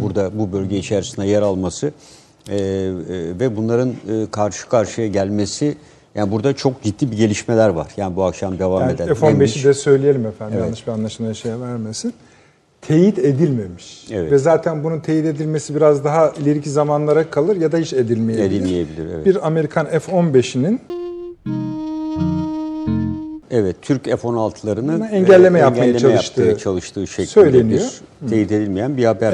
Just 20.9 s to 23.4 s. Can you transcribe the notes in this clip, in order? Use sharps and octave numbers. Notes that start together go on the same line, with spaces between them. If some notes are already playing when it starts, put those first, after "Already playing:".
Already playing: F4
C3 F3 G#3 D#4
F2 D3 F3
F2 C3 F3 A3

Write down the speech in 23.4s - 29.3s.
Evet, Türk F-16'larının Engelleme yapmaya çalıştığı çalıştığı şeklinde söyleniyor. bir teyit edilmeyen bir haber